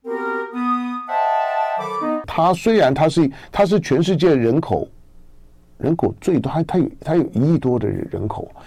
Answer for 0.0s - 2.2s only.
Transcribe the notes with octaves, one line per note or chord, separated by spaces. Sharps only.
B3 C4 F#4 G4 A#4
B3 D#6
C5 D#5 E5 F#5 G5 A5
D#3 F#3 A4 B5 D6
B3 D#4